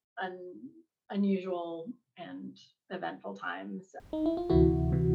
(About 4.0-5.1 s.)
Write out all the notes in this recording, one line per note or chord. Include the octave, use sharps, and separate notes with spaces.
D#4
E4
F4
D2 C3 E3 E4 F#4
C3 E3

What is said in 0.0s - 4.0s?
un, unusual and eventful times.